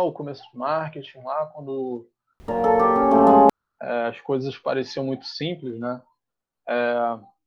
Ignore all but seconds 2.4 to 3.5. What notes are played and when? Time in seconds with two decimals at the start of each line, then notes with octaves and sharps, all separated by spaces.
2.48 A#2 F#3 A#4
2.64 A4
2.79 G4
2.96 C#4
3.11 F#2 C#3 F3 A3
3.27 G#3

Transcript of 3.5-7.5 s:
é, as coisas pareciam muito simples, né? É,